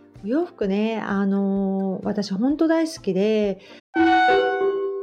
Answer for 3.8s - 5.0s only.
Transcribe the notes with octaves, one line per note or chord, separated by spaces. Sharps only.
E4 F#5
G4 B4
G4